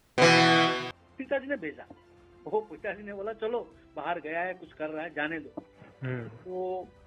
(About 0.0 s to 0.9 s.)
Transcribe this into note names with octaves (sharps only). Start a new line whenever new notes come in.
B2 E3